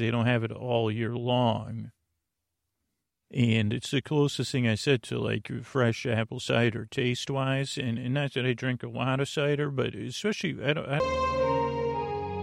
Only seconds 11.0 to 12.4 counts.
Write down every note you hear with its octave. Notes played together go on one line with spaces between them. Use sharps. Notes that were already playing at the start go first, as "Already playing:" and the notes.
Already playing: D#2 C#3 C5
A#4
F#2 C#3 G#4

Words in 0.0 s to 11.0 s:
they don't have it all year long. And it's the closest thing I said to like fresh apple cider taste wise. And, and not that I drink a lot of cider, but especially I don't I